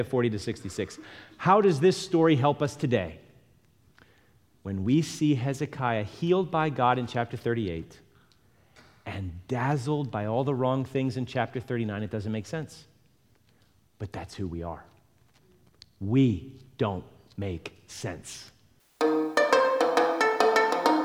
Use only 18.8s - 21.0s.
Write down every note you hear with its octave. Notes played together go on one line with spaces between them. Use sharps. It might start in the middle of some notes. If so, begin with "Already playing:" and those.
D#3
D5
C5
E3
E3
A4
A3
A4
F3
D#4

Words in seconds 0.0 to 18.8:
40 to 66. How does this story help us today? When we see Hezekiah healed by God in chapter 38 and dazzled by all the wrong things in chapter 39, it doesn't make sense but that's who we are. We don't make sense.